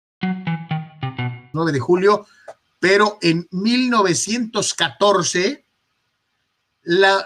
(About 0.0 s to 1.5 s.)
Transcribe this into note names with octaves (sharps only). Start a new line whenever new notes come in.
F#3
E3
D#3
C3
B2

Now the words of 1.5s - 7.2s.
9 de julio, pero en 1914, la,